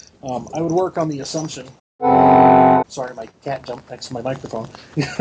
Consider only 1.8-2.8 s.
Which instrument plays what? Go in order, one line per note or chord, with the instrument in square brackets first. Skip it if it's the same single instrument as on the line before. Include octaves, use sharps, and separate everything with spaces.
[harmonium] F#2 C#3 C4 A4 B4 F#5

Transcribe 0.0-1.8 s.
Um, I would work on the assumption.